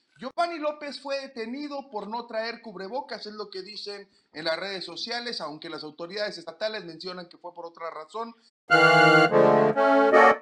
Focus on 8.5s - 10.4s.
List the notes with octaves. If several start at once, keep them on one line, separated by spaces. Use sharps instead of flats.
D#3 E3 F5 F6 F#6
D3 F3 G#3 A3
A3 C#4
A#3 C#4 F#4 A4 D5 D#5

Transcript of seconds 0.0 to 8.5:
Giovanni López fue detenido por no traer cubrebocas, es lo que dicen en las redes sociales, aunque las autoridades estatales mencionan que fue por otra razón,